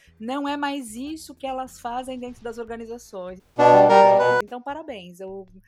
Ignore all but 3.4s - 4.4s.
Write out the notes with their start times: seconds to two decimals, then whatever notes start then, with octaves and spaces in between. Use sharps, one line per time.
3.58 B2 D4
3.73 G3
3.89 G3 A#4
4.03 B2
4.18 B2 B4